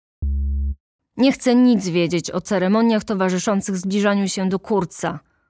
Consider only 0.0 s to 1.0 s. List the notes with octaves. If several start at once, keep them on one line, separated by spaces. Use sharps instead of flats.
C#2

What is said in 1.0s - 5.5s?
Nie chcę nic wiedzieć o ceremoniach towarzyszących zbliżaniu się do Kurca,